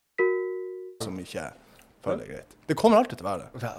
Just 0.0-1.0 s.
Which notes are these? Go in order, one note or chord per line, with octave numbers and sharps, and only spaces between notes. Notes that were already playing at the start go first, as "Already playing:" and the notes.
F#4 A#4 B6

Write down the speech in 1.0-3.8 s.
som ikke føler det er greit. Det kommer alltid til å være det.